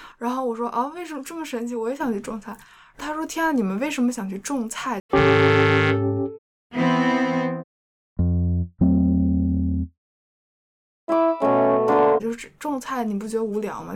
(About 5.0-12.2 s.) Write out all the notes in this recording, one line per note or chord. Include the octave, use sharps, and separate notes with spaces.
G#2 C3 D#3 C#4 G4 A4
E3 B3 C4
F2
E2 F#3 A3 C4
E4 E5 B5 D6
B2 A3 C#4
D3 A#3 D4 C5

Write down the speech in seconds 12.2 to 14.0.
就是种菜，你不觉得无聊吗？